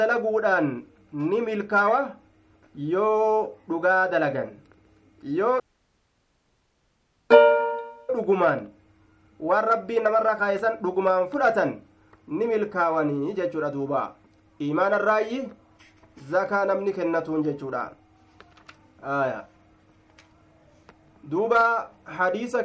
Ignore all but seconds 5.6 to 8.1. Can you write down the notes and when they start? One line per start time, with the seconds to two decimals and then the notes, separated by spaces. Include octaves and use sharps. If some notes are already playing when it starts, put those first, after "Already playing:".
7.30 A#4 D5 A#5